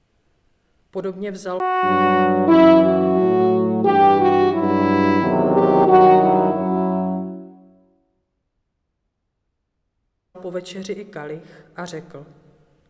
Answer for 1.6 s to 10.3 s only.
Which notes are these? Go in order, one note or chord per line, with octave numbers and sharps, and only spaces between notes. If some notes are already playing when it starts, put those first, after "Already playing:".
Already playing: F#4
G2 F#3
F#2 E3 E4
F#4
A2 F#3
G2 E3 G4
F#4
G2 F#3 E4
E2 C3 D#3 F#3
G4
G2 D#3 F#3 F#4
E4
F#2 F#3